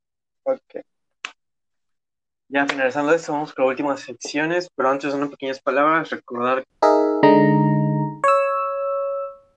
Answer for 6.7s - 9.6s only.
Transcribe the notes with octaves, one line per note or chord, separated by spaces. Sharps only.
D#4 G#4 A#4 E5
D3 G#3 D#4 A#5
C#5 E6